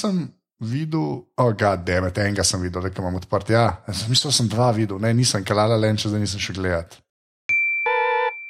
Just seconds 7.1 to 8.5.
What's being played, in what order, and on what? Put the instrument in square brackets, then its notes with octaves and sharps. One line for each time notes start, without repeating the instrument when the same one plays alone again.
[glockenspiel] D7
[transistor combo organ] A#4 B4 A5